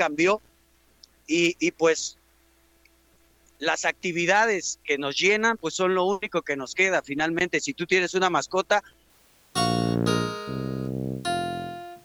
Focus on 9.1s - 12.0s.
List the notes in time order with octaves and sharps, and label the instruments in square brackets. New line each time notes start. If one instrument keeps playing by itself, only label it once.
[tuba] A#1 [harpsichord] F#4 F5 C#6
[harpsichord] G#3 A#4
[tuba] C2
[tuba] F1 [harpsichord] F4